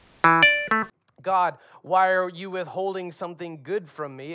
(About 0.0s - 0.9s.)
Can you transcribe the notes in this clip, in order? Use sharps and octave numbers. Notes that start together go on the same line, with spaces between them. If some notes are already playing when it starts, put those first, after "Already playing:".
E3
D5
A3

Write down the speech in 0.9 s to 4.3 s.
God, why are you withholding something good from me?